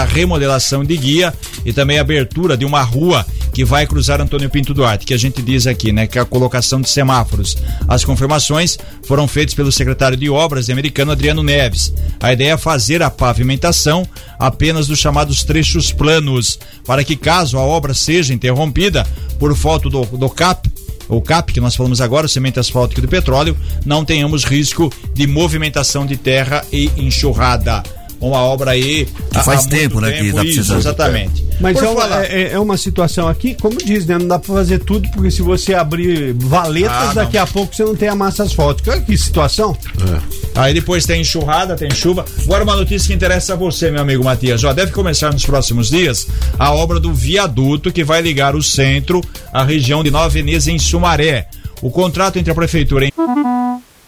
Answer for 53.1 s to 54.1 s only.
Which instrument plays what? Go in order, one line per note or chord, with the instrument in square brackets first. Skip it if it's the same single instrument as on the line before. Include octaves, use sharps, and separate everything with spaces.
[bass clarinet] E4
B3
D4
B3